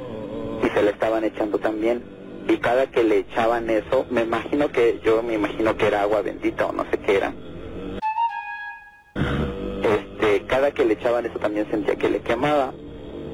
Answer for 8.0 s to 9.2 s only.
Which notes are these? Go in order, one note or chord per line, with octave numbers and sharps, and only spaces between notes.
A5
A#5
G#5